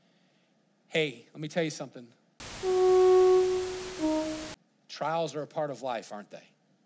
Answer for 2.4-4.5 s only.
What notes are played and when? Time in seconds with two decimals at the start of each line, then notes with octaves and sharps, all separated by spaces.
2.65 F#4
4.00 D#4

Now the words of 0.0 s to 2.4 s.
Hey, let me tell you something.